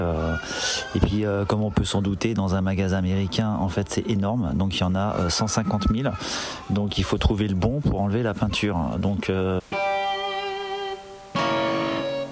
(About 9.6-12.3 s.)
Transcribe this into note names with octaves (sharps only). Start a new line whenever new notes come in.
G3 G4
C#3 A#3 C#4 E4 C#5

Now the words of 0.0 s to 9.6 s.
Euh, et puis, euh, comme on peut s'en douter, dans un magasin américain, en fait, c'est énorme. Donc, il y en a 150 000. Donc, il faut trouver le bon pour enlever la peinture. Donc,